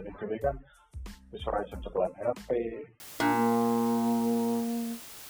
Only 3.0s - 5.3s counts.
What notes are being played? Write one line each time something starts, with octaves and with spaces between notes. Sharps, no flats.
A#2 D4
A#3